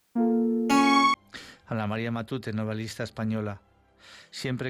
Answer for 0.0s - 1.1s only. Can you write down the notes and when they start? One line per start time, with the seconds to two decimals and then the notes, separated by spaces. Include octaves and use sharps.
0.15 A#3 F4 A4
0.70 C#4 C#6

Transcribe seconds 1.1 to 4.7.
Ana María Matute, novelista española. Siempre